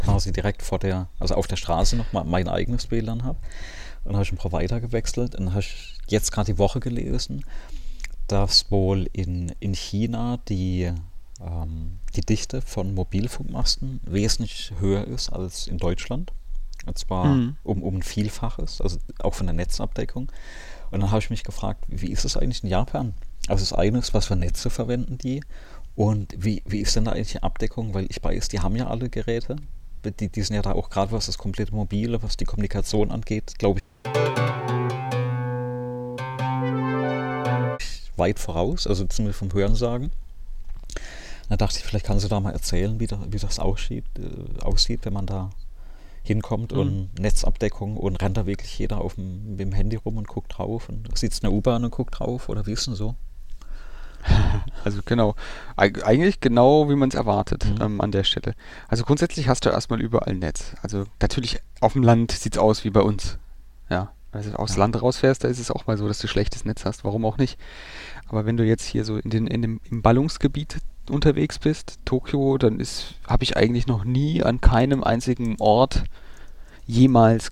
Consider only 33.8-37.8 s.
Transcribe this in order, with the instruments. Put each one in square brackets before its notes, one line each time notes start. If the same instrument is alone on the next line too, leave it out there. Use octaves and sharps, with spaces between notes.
[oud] C3 [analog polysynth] A4
[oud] B2 D3 [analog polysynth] G4
[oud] C3
[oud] B2 D3 [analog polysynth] F#4
[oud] C3 [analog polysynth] F#4
[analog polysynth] F#4
[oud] B2
[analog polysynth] G4
[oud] C3
B2
C3
C3
[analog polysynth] B4
A4
C5
D5
F#5
[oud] B2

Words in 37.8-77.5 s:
ich, weit voraus. Also zumindest vom Hörensagen. Da dachte ich, vielleicht kannst du da mal erzählen, wie, da, wie das aussieht, äh, aussieht, wenn man da hinkommt mhm. und Netzabdeckung und rennt da wirklich jeder auf dem, mit dem Handy rum und guckt drauf und sitzt in der U-Bahn und guckt drauf oder wie ist denn so? Also genau, Eig eigentlich genau wie man es erwartet mhm. ähm, an der Stelle. Also grundsätzlich hast du erstmal überall Netz. Also natürlich auf dem Land sieht es aus wie bei uns. Ja, also aufs ja. Land rausfährst, da ist es auch mal so, dass du schlechtes Netz hast. Warum auch nicht? Aber wenn du jetzt hier so in den, in dem, im Ballungsgebiet unterwegs bist, Tokio, dann habe ich eigentlich noch nie an keinem einzigen Ort jemals